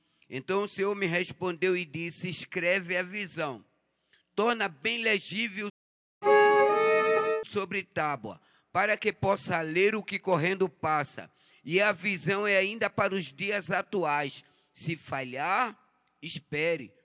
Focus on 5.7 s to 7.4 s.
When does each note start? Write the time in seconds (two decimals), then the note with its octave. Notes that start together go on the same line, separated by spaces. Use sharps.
6.24 G#4 C#5
6.69 A4 D#5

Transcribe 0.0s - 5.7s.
Então o Senhor me respondeu e disse: Escreve a visão, torna bem legível